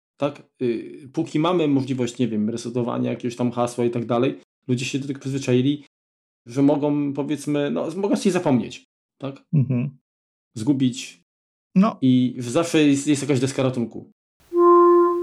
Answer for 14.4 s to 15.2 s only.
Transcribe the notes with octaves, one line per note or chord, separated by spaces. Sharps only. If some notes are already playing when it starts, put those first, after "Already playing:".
F4